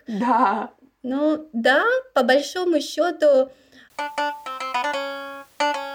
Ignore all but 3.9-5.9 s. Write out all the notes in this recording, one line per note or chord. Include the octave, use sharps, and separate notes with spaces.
D4
D4
C4
C4
B3
D4
C#4
D4
C#4